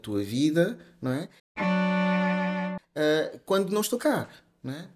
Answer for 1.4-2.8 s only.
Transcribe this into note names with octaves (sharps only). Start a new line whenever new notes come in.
F#3 D4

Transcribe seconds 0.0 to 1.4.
tua vida, não é?